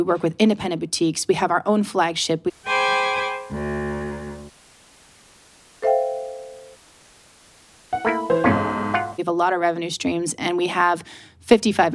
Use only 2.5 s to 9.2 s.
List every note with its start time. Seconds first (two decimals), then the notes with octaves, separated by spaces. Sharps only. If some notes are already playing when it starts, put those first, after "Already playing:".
2.65 G#4 C5 G5 G#5 B5 D6
3.50 D2
5.82 A4 C5 E5 F5 G5
7.93 F#5
8.05 A3 A#3 E4 B5
8.30 E3 C5
8.44 B1 E2 G#2 C#4 F4
8.94 F4 F5 F#5